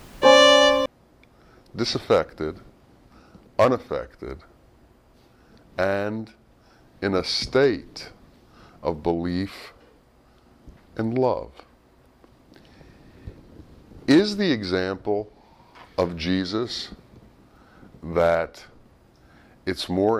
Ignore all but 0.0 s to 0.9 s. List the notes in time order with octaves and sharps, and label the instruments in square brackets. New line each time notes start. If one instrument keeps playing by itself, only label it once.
[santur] C#4 C5 [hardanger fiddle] D5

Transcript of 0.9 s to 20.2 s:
disaffected, unaffected, and in a state of belief and love. Is the example of Jesus that it's more